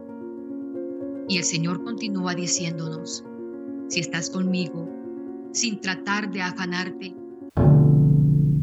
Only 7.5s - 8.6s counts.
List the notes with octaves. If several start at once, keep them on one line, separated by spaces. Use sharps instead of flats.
F1 B1 F2 D3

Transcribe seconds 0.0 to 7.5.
Y el Señor continúa diciéndonos, si estás conmigo, sin tratar de afanarte,